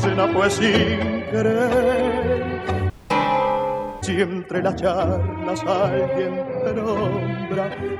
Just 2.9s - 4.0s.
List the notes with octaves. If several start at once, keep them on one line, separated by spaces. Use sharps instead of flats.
C#3 G#3 C4 D4 B4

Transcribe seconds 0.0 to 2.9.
llena pues sin querer.